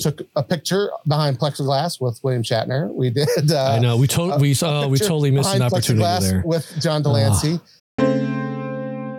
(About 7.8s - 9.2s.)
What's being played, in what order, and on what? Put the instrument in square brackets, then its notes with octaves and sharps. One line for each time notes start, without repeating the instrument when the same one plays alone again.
[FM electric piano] C#3 A3 [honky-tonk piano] C4 C5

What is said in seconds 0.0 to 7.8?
took a picture behind plexiglass with William Shatner. We did. Uh, I know we told we saw we totally missed an opportunity there. with John de Lancie.